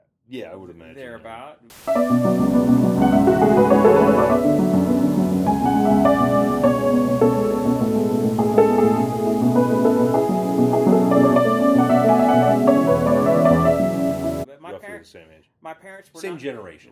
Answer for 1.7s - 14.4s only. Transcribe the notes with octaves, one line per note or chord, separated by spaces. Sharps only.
E5
B3 D5
B2
F#3
C#2
B3
B2
F#3
C#2 F#5
G#2 E5
E3 F#4
A3 G#4
G#2 B4
G#2 C#5
E3 A4
A3 B4
C#5
G#2 D5
B3 E5
D3
F#3
F#2
B3
D3
F#3
F#2
C#2 G#5
B2 F#5
G#3
C#2 E5
C#2 D5
B2
G#3
C#2
B2 C#5
G#3
B3
B2
B2 A4
G#3
B3
B2
A2
G#3
B3
A2
A2 G#4
G#3 A4
B3
G#4
A2
B2
A3
E4
B2
B2 B4
A3
E4 A4
B2
E4 G#4
F#3
C#4
B2
E4 G#4
F#3
A4
C#4
D5
B2
C#5
B2
D5
A3
C#4
B2 F#5
B2 E5
A3 G#5
C#4 E5
F#5
B2
D5
G#3 E5
C#3
C#5
E3
E2 B4
G#3 D5
C#3
E5
E3
E2 D5
E4 E5
F#3
C#4
C#3
E4